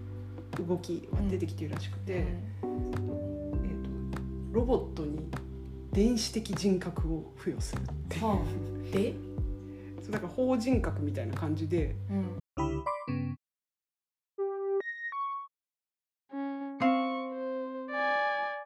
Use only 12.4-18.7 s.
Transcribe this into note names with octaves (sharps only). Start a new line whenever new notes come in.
C#2 D3 E4 G4 B5
D5 B5 C6 D6
G2 C#3 B3
G4
A#6
C#6
C#4
C4 F5 C#6
C5
D5 G#5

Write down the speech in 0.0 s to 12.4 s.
の動きは出てきてるらしくて、えー、とロボットに電子的人格を付与するっていう。はあ。で、そうだから法人格みたいな感じでうん。